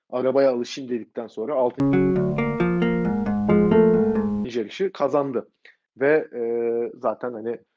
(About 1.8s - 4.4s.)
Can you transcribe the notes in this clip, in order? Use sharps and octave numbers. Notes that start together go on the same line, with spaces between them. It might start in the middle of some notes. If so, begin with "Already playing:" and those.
Already playing: C#3
F#3
D2
A#3
F3
A#3
G#2
G#2
F3 G#3
A3 A#3
G#2
G#2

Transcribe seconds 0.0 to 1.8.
arabaya alışayım dedikten sonra 6.